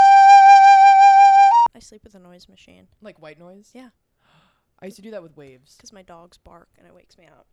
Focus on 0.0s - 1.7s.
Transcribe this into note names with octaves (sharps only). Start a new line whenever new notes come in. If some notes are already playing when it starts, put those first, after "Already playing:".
Already playing: G5
A#5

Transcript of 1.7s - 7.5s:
I sleep with a noise machine Like white noise. Yeah. I used to do that with waves. because my dogs bark and it wakes me up.